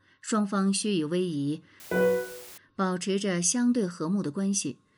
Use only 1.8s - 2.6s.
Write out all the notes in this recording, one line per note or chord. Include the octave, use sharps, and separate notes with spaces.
F#3 B4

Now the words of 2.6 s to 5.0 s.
保持着相对和睦的关系。